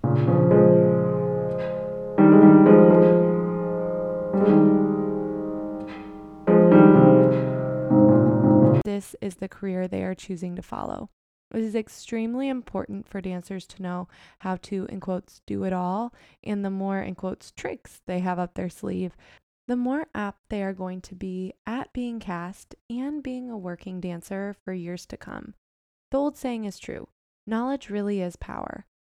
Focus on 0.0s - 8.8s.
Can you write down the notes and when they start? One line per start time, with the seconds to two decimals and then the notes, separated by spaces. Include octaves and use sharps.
0.04 A#2 C#3
0.27 C#3 F3
0.51 F3 G#3
2.18 D#3 G3
2.32 G#3
2.42 D#3 G3
2.66 F3 G#3
2.90 F3 G#3
4.33 G3
4.41 G#3
4.49 D#3 G3
6.47 F3 G#3
6.71 D#3 G3
6.95 C3 D#3
7.90 G#2 C3
8.08 A#2
8.26 A#2
8.44 G#2 C3
8.62 A#2 C#3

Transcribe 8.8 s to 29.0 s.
this is the career they are choosing to follow. It is extremely important for dancers to know how to, in quotes, do it all, and the more, in quotes, tricks they have up their sleeve, the more apt they are going to be at being cast and being a working dancer for years to come. The old saying is true knowledge really is power.